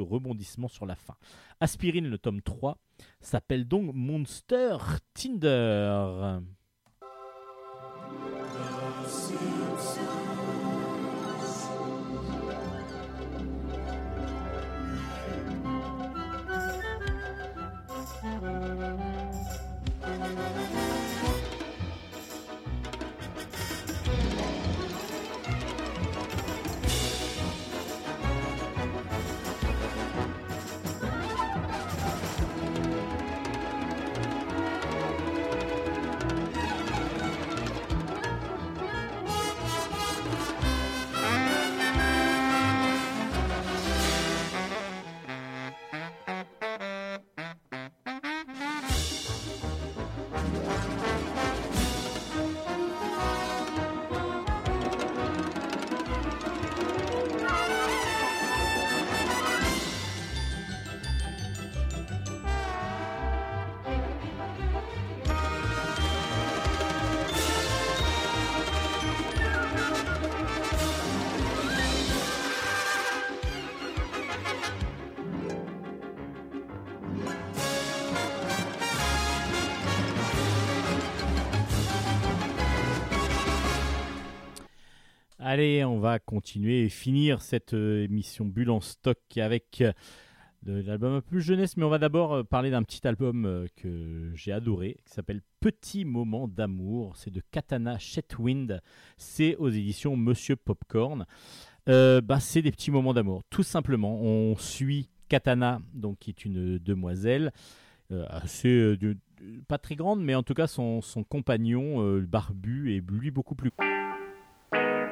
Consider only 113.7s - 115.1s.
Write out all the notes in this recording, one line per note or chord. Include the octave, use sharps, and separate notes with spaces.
G3 D4 G4
D#3 G#3 B3 D#4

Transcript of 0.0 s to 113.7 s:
rebondissements sur la fin. Aspirine, le tome 3, s'appelle donc Monster Tinder. Continuer et finir cette euh, émission Bulle en stock avec euh, de l'album un peu plus jeunesse, mais on va d'abord euh, parler d'un petit album que j'ai adoré, qui s'appelle Petit moment d'amour. C'est de Katana Shetwind. C'est aux éditions Monsieur Popcorn. Euh, bah, c'est des petits moments d'amour, tout simplement. On suit Katana, donc qui est une demoiselle assez pas très grande, mais en tout cas son, son compagnon barbu est lui beaucoup plus